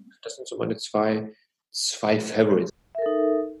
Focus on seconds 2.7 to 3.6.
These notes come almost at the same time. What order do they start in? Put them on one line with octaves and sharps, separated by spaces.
E5 A#4 A4 D#4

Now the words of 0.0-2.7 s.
das sind so meine zwei, zwei Favorites.